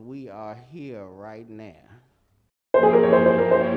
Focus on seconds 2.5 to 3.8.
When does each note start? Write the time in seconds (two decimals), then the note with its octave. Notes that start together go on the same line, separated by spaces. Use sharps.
2.74 F3 A#3 E4 G4 C5
2.83 G#4
2.93 A#4
3.03 C#5
3.13 C5
3.26 C5
3.38 A#4
3.51 C5
3.61 C#5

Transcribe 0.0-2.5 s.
we are here right now.